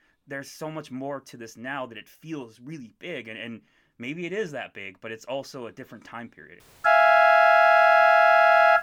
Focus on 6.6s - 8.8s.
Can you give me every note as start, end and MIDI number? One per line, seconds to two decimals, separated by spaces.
6.85 8.76 76
6.85 8.76 77
6.85 8.76 80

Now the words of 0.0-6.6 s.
there's so much more to this now that it feels really big and, and maybe it is that big, but it's also a different time period.